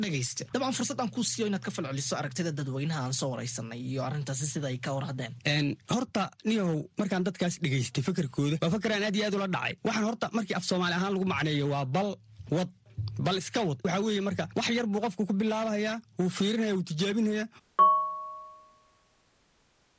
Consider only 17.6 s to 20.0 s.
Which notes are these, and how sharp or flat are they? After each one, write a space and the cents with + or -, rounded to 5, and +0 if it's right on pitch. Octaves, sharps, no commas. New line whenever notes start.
D#5 +0 C#6 +0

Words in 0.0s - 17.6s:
dhegaysta dabcan fursad aan kuu siiyo inaad ka falceliso aragtida dadweynaha aan soo waraysanay iyo arrintaasi sida ay ka war haddeen. Horta niyahow markaan dadkaas dhegaystay fakarkooda waa fakaraan aad iyo aad ula dhacay. Waxaan horta markii af soomaali ahaan lagu macneeyo waa bal wad bal iska wad. Waxaa weeye marka wax yar buu qofku ku bilaabahayaa wuu fiirinaya wuu tijaabinhayaa